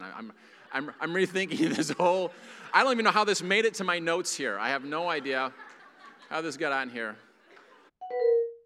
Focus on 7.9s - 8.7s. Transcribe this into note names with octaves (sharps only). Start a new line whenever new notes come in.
F#5
B4
A#4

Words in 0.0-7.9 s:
I, I'm, I'm, I'm rethinking this whole, I don't even know how this made it to my notes here. I have no idea how this got on here.